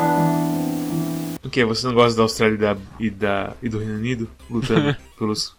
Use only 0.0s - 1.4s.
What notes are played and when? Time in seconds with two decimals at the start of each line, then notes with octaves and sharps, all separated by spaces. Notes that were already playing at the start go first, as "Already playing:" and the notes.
Already playing: E3 B3 D4
0.17 E3
0.53 C4
0.90 E3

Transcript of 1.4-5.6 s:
o que? Você não gosta da Austrália e, da, e, da, e do Reino Unido lutando pelos,